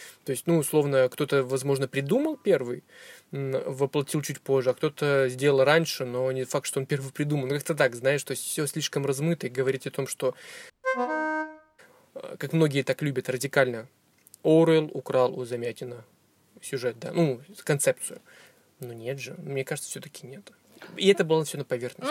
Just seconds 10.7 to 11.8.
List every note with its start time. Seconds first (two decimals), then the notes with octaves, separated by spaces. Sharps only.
10.86 C5
10.96 B3
11.07 D#4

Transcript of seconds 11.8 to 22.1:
а, как многие так любят радикально, Орел украл у Замятина сюжет, да, ну, концепцию. Но нет же, мне кажется, все-таки нет. И это было все на поверхности.